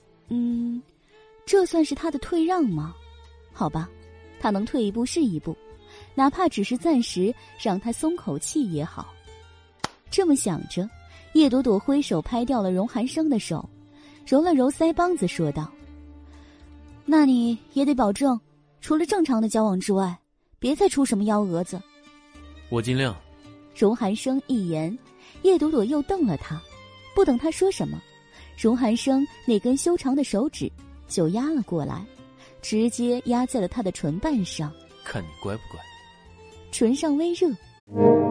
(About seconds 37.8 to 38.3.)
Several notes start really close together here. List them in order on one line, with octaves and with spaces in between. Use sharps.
G#2 A#3 C3 D#3